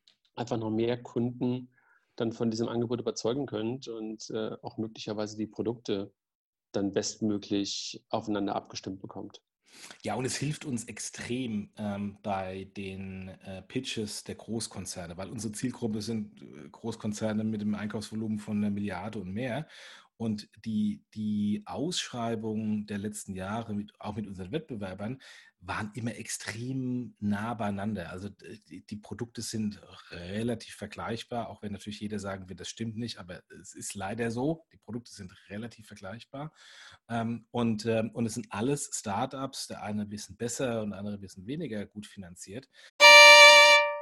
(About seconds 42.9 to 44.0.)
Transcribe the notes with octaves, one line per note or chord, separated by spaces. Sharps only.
D5 A#5